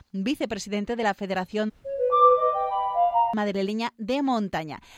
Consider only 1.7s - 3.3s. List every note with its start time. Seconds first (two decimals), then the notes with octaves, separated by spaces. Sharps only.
1.85 C#5
1.98 B4
2.11 D6
2.22 B4
2.37 D#5
2.54 G5
2.70 B5
2.94 F5
3.13 A#5